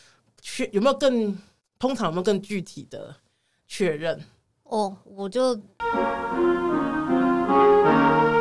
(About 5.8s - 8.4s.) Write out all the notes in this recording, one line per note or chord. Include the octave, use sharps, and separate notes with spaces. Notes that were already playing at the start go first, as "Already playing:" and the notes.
Already playing: A#4
F#3 A#3 C#4
F#3 C4 F4
D#3 A#3 C#4 D#4
F#3 C4 F4
F#3 C#4 G#4
D#3 A#3 C#4 A#4